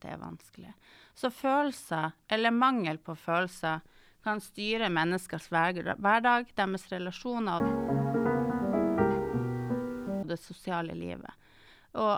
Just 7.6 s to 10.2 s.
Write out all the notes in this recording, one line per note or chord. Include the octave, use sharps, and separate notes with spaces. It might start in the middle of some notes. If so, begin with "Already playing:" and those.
Already playing: C#2 A#3 C#4
C#3
A#3
A#3 B3
B3
G3
E4 G#4
C#2 G4 A#4
B2
B3
G3